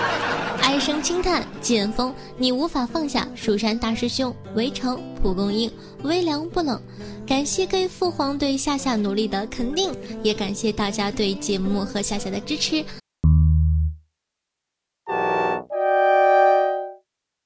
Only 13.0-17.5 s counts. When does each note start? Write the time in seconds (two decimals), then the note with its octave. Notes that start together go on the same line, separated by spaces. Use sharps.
13.24 D#2
15.08 B1 E2 F#4 G4 A#4 A5
15.72 F#4 D5 D#5 G5